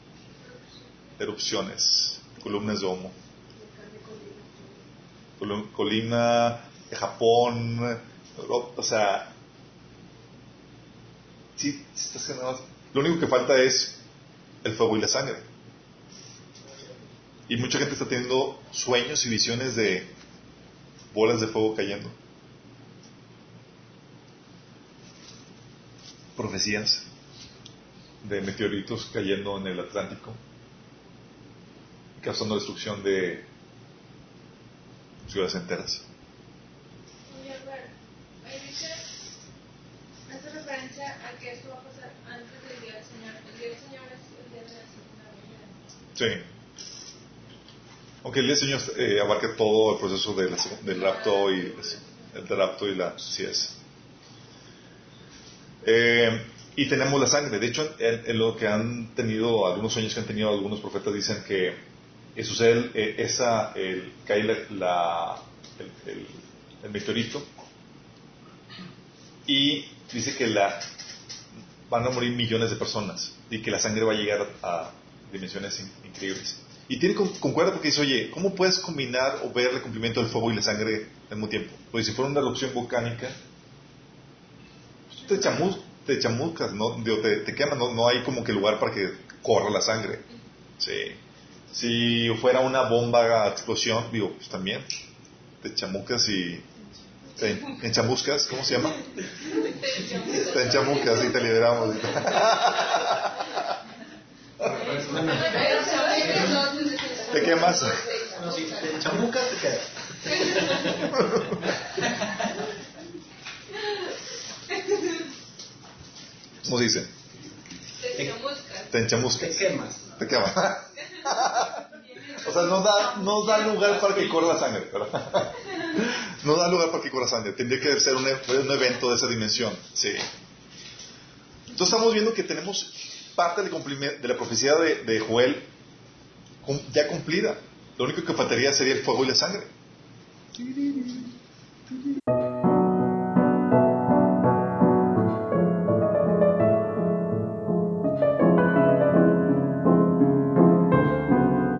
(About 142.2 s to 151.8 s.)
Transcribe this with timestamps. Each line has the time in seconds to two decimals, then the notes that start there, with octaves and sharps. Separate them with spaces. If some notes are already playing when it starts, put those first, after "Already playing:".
142.27 B2 D#5
142.64 F#3 B3 D4
142.99 B2
143.36 F#3 B3 D4
143.71 B2 E5
144.08 F#3 B3 D4
144.44 B2
144.80 F#3 B3 D4
145.16 A2
145.52 F3 G#3 C#5
145.88 A2 D5
146.01 D#5
146.15 D5
146.23 F3 G#3 D#5
146.41 D5
146.60 A2 E5
146.96 F3 G#3
147.32 A2
147.67 F3 G#3
148.04 C#3 D#5
148.22 D5
148.39 F3 G#3 C4 E4 C#5
148.58 B4
148.76 C#3 E5
148.88 D#5
149.01 D5
149.12 F3 G#3 C4 E4 D#5
149.48 C#3
149.85 F3 G#3 C4 E4
150.20 C#3
150.56 F3 G#3 C4 E4
150.92 D2 C5
151.28 C#3 F#3 B3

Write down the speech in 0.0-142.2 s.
erupciones, columnas de humo. Colina de Japón, o sea, sí, está lo único que falta es el fuego y la sangre. Y mucha gente está teniendo sueños y visiones de bolas de fuego cayendo. Profecías de meteoritos cayendo en el Atlántico, causando destrucción de ciudades enteras. hace referencia a que esto va a pasar antes del día del Señor. El día del Señor es el día de la segunda venida. Sí. Aunque el día del Señor eh, abarca todo el proceso del, del rapto y el rapto y la sí es. Eh, y tenemos la sangre. De hecho, en, lo que han tenido, algunos sueños que han tenido algunos profetas dicen que sucede eh, esa, el, cae la, el, el meteorito y dice que la, van a morir millones de personas y que la sangre va a llegar a dimensiones increíbles. Y tiene concuerda porque dice, oye, ¿cómo puedes combinar o ver el cumplimiento del fuego y la sangre al mismo tiempo? Pues si fuera una erupción volcánica, te, chamus, te chamuscas, ¿no? te, te quemas, no, no, hay como que lugar para que corra la sangre. Sí. Si fuera una bomba explosión, digo, pues también, te chamucas y en chamuscas, ¿cómo se llama? en chamuscas, y te liberamos. ¿Te quemas? No, si te chamucas, te quedas. ¿Cómo se dice? Te enchamuscas. Te quemas. Te quemas. O sea, no da, no da lugar para que corra la sangre, ¿verdad? No da lugar para que corra sangre. Tendría que ser un, un evento de esa dimensión. Sí. Entonces estamos viendo que tenemos parte del cumplimiento- de la profecía de, de Joel ya cumplida. Lo único que faltaría sería el fuego y la sangre.